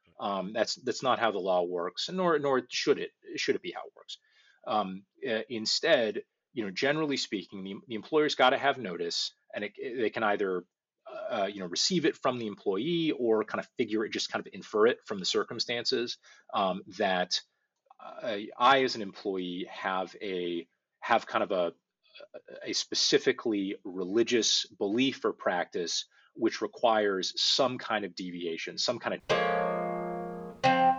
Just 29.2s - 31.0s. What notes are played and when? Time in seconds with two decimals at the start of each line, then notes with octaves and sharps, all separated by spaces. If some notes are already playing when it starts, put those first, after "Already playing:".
29.30 F3 G#3 A#3 C#5
30.64 F3 C4